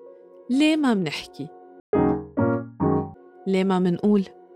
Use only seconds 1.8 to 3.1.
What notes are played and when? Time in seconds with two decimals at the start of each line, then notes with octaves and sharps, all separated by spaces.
1.93 D#2 C#3 F#3 D#4 G#4
2.37 A#2 A#3 C#4
2.80 F#2 D#3 G#3 F#4